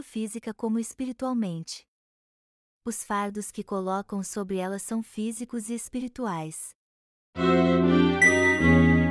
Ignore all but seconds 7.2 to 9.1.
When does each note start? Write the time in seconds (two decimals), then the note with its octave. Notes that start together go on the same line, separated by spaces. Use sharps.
7.37 F2 F#4 C5 E5
7.82 D4 G4 G5
8.22 F#2 D#4 B6
8.60 E2 C#4 D#4